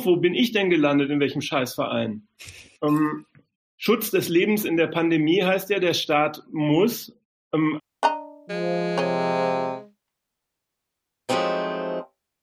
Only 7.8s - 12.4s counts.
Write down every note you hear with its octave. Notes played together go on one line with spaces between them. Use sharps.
D4 D#5 A#5
F3 G#3
C3 C#5 D#5
F3 F#3 G#3 A3 C4 D#4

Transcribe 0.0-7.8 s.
wo bin ich denn gelandet, in welchem Scheißverein? Ähm, Schutz des Lebens in der Pandemie heißt ja, der Staat muss ähm,